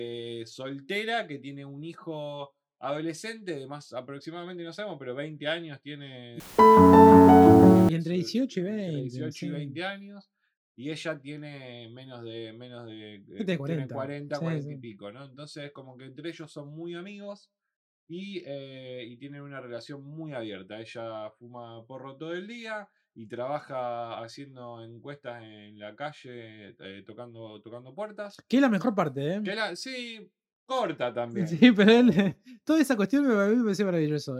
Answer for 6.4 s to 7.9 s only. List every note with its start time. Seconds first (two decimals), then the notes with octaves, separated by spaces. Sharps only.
6.59 A3 B5
6.77 F#2
6.93 A3 A5
7.12 F#2
7.28 A3 F#5
7.46 A2
7.63 F#3